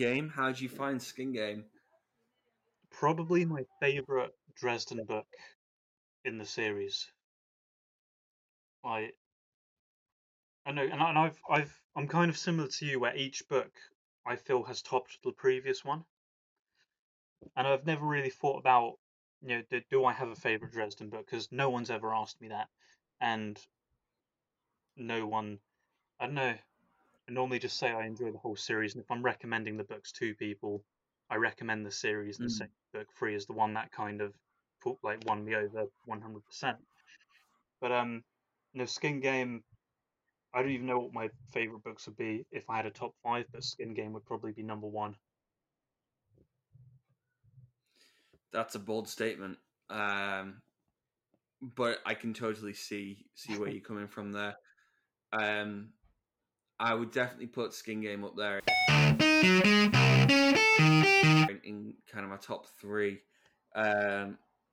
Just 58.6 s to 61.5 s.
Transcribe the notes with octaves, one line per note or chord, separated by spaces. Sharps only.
F#5
D2
D#4
F#3
G#3
C2
C#4
A4
D#3
G4
D#3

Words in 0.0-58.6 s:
Game. How did you find Skin Game? probably my favorite Dresden book in the series. I I know, and, I, and I've I've I'm kind of similar to you, where each book I feel has topped the previous one, and I've never really thought about, you know, do, do I have a favorite Dresden book? Because no one's ever asked me that, and no one, I don't know. I normally just say I enjoy the whole series, and if I'm recommending the books to people, I recommend the series, and the Mm. second book three is the one that kind of put, like won me over 100%. But um, no Skin Game. I don't even know what my favorite books would be if I had a top five, but Skin Game would probably be number one. That's a bold statement. Um, but I can totally see see where you're coming from there. Um, I would definitely put Skin Game up there